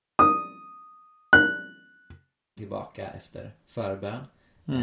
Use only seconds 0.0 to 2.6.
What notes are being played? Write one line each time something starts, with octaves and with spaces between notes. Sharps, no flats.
D#6
F#6